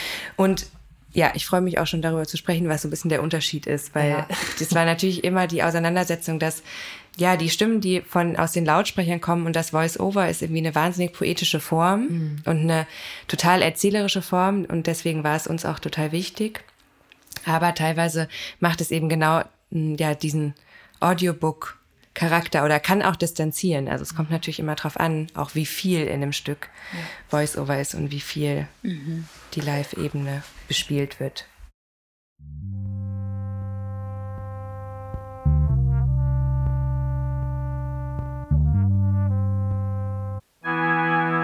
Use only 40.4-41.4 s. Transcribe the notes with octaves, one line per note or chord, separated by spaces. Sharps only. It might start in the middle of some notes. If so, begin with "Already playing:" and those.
E3 B3 E4 G#5